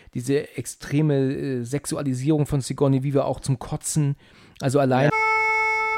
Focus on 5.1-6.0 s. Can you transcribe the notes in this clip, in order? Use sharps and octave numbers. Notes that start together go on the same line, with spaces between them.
A4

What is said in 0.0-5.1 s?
diese extreme äh, Sexualisierung von Sigourney Weaver auch zum Kotzen. Also allein,